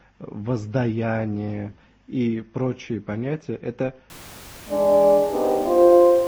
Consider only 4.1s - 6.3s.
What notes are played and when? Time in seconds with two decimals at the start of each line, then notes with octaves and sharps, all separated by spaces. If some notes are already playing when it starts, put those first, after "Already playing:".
4.69 E2 G#3 D4 D5
5.29 D#2 B3 C4 D4 D#4 G4
5.66 F4 C5